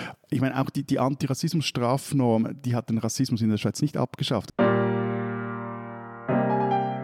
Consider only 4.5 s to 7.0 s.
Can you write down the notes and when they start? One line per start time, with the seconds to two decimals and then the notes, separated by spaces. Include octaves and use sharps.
4.59 A#2 G3 A#3 D5
6.28 C3 G3 A#3 D#5
6.50 G#5
6.60 G#5
6.71 G5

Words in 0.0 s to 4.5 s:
ich meine, auch die, die Antirassismus-Strafnorm, die hat den Rassismus in der Schweiz nicht abgeschafft,